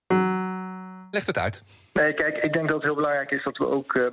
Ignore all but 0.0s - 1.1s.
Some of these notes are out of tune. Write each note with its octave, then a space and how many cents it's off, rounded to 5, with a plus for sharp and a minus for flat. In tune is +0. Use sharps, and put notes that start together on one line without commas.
F#3 +10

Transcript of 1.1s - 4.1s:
legt het uit. Nee, kijk, ik denk dat het heel belangrijk is dat we ook eh,